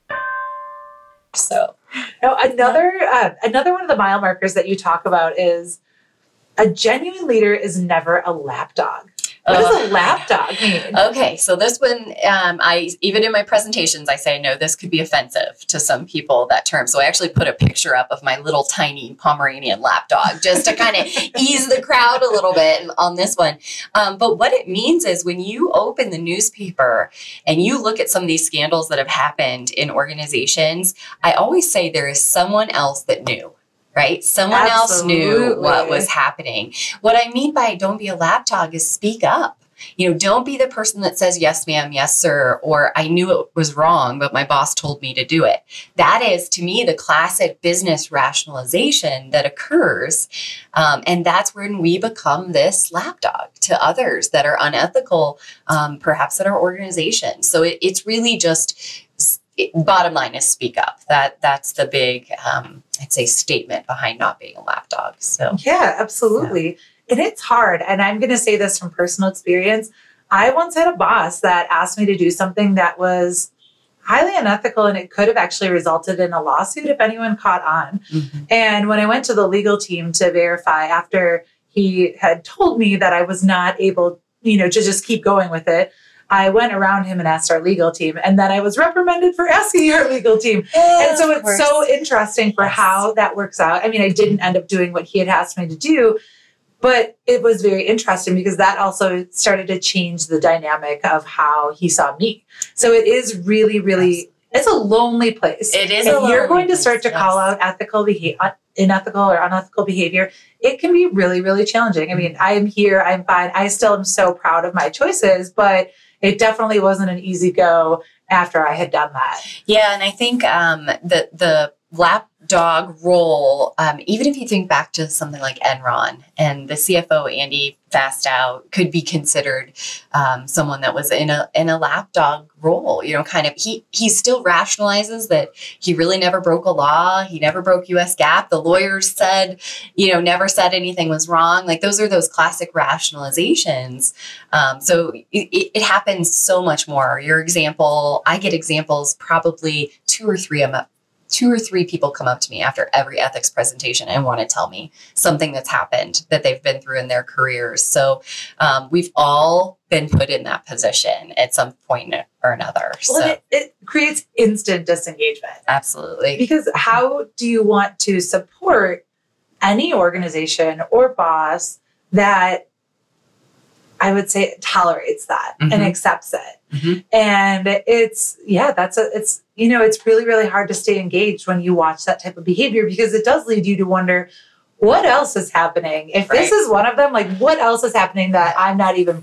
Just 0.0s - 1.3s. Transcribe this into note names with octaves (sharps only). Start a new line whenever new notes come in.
D5 C6 G6